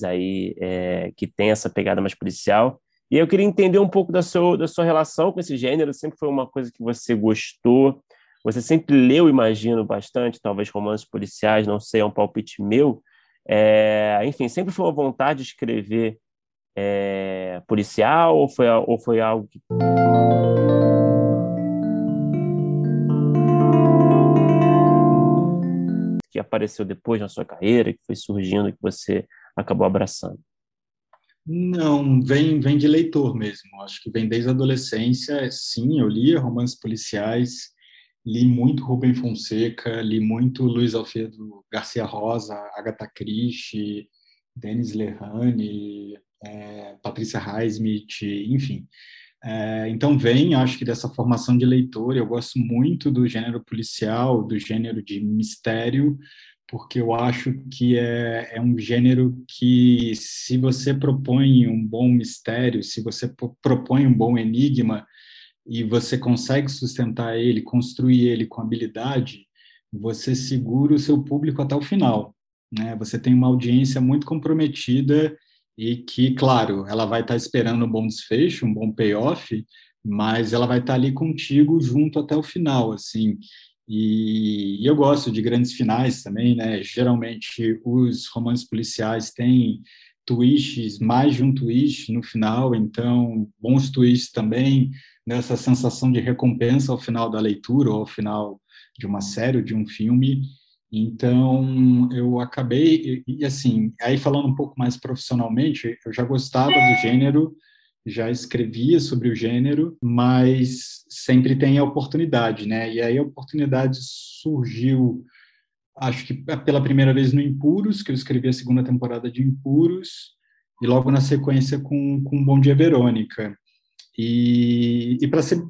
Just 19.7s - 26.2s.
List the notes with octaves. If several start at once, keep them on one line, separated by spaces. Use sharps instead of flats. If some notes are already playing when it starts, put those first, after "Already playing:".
Already playing: A#2 F3 A4
C4 F5
F5
A#2
D5
E3 C5
A#4
D4 C5
D5
A3 E5
C3
F3
D4
A3
D3
G3 F4
D3
A#3
D3
A3 F4
F4
D3 E4
E4
C4 E4
F4
D3 G4
G3 E4
F4
D4 F4
F4
A#3
C3
F3
C4
A3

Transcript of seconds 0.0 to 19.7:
aí é, que tem essa pegada mais policial. E eu queria entender um pouco da sua, da sua relação com esse gênero. Sempre foi uma coisa que você gostou. Você sempre leu, imagino, bastante, talvez romances policiais, não sei, é um palpite meu. É, enfim, sempre foi uma vontade de escrever é, policial ou foi, ou foi algo que,